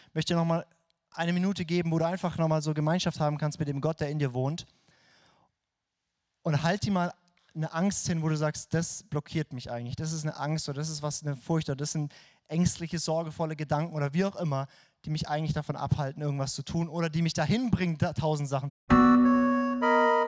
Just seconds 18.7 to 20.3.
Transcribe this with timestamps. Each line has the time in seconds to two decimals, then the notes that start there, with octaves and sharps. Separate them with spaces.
18.90 B3 F#4 D5 E6
19.25 C#5
19.82 A#4 D#5 B5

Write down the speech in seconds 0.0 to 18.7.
möchte ich noch mal eine Minute geben, wo du einfach noch mal so Gemeinschaft haben kannst mit dem Gott, der in dir wohnt. Und halt dir mal eine Angst hin, wo du sagst, das blockiert mich eigentlich. Das ist eine Angst oder das ist was eine Furcht oder das sind ängstliche, sorgevolle Gedanken oder wie auch immer, die mich eigentlich davon abhalten, irgendwas zu tun oder die mich dahin bringen, tausend Sachen